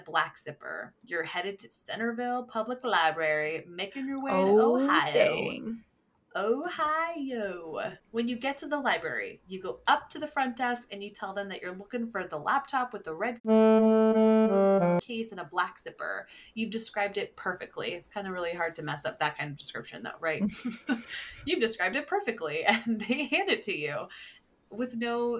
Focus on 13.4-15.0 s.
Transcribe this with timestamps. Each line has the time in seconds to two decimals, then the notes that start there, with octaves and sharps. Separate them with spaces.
13.47 A3
13.80 A3
14.13 A3
14.47 G3
14.80 F3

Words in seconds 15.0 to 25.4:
case and a black zipper. You've described it perfectly. It's kind of really hard to mess up that kind of description, though, right? You've described it perfectly, and they hand it to you with no